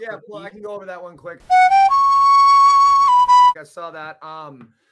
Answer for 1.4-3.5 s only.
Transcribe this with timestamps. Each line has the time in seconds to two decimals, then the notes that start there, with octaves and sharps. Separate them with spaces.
1.50 F#5
1.70 G5
1.90 C#6
3.08 B5
3.28 B5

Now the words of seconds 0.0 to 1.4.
Yeah, well, piece. I can go over that one quick.